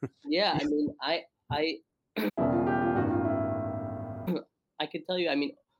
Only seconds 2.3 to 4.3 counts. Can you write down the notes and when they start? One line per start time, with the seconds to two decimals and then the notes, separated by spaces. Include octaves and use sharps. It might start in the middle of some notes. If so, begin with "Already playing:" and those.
2.37 E1 E2 C#3 E3 G3 E4
2.52 F4
2.67 G4
2.82 F4
2.95 A1 G2 D#3 F#4
3.11 F4
3.25 E4